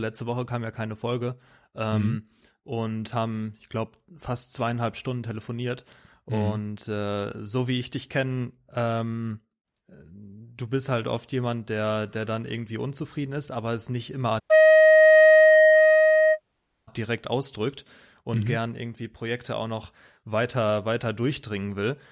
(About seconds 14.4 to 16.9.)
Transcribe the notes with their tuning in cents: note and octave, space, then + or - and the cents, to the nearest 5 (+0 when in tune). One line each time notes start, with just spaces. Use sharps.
D#5 +10